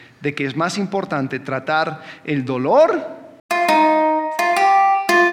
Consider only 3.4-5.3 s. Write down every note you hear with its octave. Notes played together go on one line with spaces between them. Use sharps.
F4
D#4
F4
G4
F4